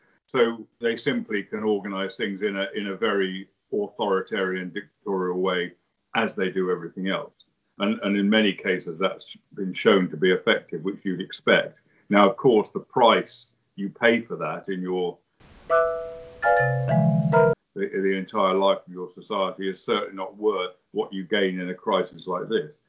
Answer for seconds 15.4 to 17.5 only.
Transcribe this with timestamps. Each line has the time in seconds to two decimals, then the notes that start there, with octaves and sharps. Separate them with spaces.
15.70 B4 E5 D6 E6 F#6
16.42 B4 D5 F5 G#5 F6 A6
16.57 C3 A6
16.88 D3 E3 F3 G#3
17.32 A#4 B4 E5 A#5 B5 F6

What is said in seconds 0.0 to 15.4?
So they simply can organise things in a in a very authoritarian, dictatorial way, as they do everything else. And, and in many cases, that's been shown to be effective, which you'd expect. Now, of course, the price you pay for that in your